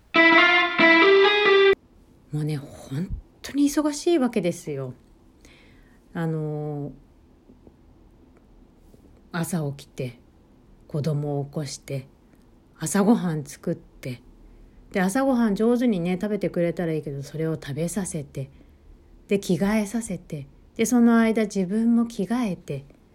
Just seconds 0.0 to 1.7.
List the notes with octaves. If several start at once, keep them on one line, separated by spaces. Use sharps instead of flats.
E4
E4
F4
E4
G4
G#4
G4